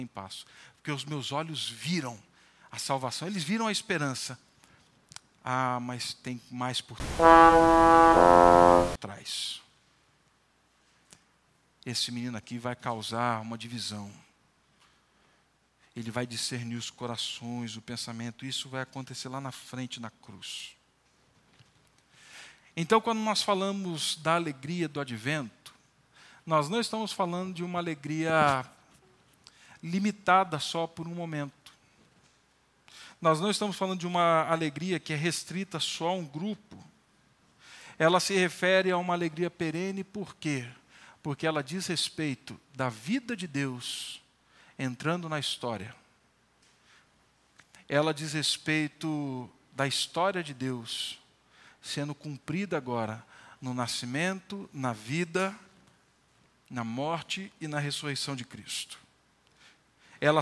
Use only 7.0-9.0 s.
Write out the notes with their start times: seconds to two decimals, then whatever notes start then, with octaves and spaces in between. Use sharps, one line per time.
7.21 E3
7.52 E3
8.14 F2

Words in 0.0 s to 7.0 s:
em paz, porque os meus olhos viram a salvação, eles viram a esperança. Ah, mas tem mais por